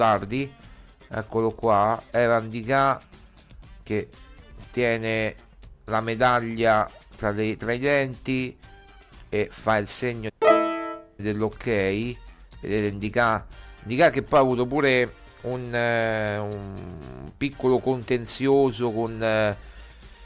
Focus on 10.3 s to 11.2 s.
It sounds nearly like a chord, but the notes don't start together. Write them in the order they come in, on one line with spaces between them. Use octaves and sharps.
A4 D#5 E5 E4